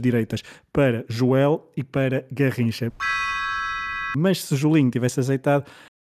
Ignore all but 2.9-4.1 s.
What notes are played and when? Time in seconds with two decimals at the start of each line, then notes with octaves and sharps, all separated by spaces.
3.00 C#6 E6 G6 G#6 B6 D#7